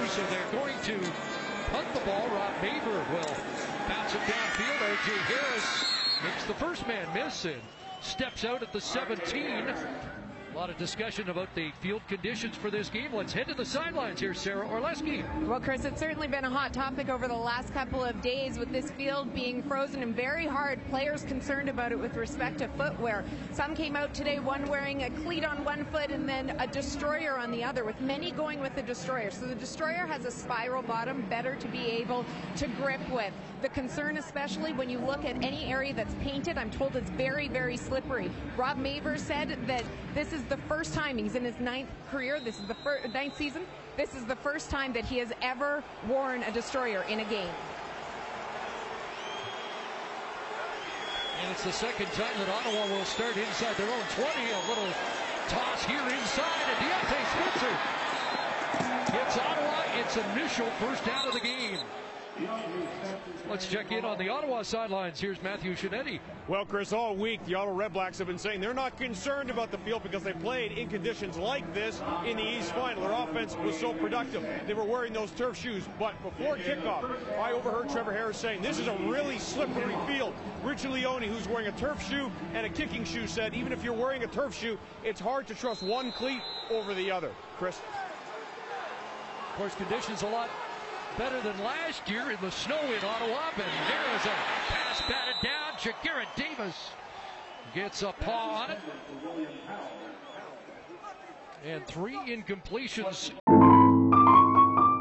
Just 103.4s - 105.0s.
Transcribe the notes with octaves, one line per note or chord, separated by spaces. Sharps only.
G#2 E3 A3 C4 A5
C6
B5
D6
C6
C#6
C#6
D6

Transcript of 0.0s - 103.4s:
so they're going to punt the ball. Rob Maver will bounce it downfield. R.J. Harris makes the first man miss and steps out at the 17. A lot of discussion about the field conditions for this game. Let's head to the sidelines here, Sarah Orlesky. Well, Chris, it's certainly been a hot topic over the last couple of days with this field being frozen and very hard. Players concerned about it with respect to footwear. Some came out today, one wearing a cleat on one foot and then a destroyer on the other, with many going with the destroyer. So the destroyer has a spiral bottom, better to be able to grip with. The concern, especially when you look at any area that's painted, I'm told it's very, very slippery. Rob Maver said that this is the first time he's in his ninth career. This is the first ninth season. This is the first time that he has ever worn a destroyer in a game. And it's the second time that Ottawa will start inside their own 20. A little toss here inside, and Diontae Switzer gets Ottawa its initial first down of the game. Let's check in on the Ottawa sidelines. Here's Matthew Scianitti. Well, Chris, all week the Ottawa Redblacks have been saying they're not concerned about the field because they played in conditions like this in the East Final. Their offense was so productive. They were wearing those turf shoes. But before kickoff, I overheard Trevor Harris saying this is a really slippery field. Richie Leone, who's wearing a turf shoe and a kicking shoe, said even if you're wearing a turf shoe, it's hard to trust one cleat over the other. Chris? Of course, conditions a lot better than last year in the snow in Ottawa. And there is a pass batted down. Ja'Gared Davis gets a paw on it. And three incompletions